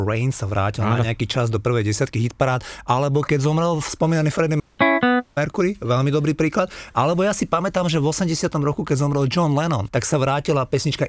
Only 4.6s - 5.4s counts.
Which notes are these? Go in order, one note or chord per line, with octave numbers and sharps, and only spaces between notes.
C#4 E4
B3